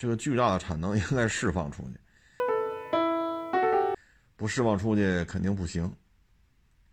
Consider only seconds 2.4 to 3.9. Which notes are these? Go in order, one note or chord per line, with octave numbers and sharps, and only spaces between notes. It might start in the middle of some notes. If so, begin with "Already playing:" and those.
Already playing: B4
A4
E4
F#4
A4
G4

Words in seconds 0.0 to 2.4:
这个巨大的产能应该释放出去，